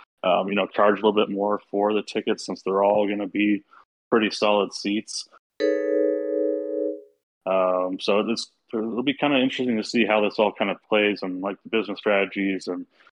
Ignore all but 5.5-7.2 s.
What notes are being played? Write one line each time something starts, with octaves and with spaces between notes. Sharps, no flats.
D#4 G#4 A4 B4 C#5